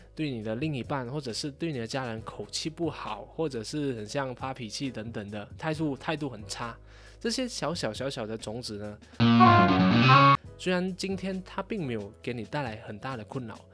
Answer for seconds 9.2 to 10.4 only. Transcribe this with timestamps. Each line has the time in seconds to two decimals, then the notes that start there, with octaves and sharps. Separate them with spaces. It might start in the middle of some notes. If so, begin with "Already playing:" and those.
Already playing: A#2
9.40 F#4
9.45 G#2 F4
9.58 F#2
9.68 F#2
9.79 F#2
9.91 A#2
10.02 C3
10.09 C4
10.13 C#3 C#4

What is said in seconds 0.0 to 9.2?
对你的另一半，或者是对你的家人口气不好，或者是很像发脾气等等的态度态度很差。这些小小小小的种子呢，